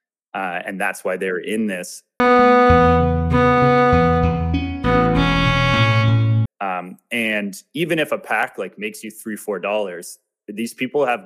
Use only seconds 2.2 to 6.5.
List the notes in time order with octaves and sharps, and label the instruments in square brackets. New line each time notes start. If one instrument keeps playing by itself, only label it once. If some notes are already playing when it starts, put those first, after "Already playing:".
Already playing: [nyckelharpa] B3
[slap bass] A3
E2
C#3
[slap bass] C#3 [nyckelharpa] B3
[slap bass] C#3
E2
E2
C#4
[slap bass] A1 [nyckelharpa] B3
[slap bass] E1 [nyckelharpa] C#4
[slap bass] B2
A2
A2